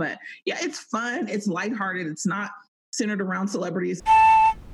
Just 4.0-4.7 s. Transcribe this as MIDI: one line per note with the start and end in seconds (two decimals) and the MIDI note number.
4.07 4.49 81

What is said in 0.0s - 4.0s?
But yeah, it's fun. It's lighthearted. It's not centered around celebrities.